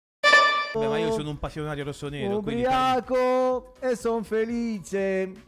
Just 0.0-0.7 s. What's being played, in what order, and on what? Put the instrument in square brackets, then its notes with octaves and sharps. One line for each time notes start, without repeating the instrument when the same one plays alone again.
[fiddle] D5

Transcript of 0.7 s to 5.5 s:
Vabbè, ma io sono un passionario rossonero, ubriaco e sono felice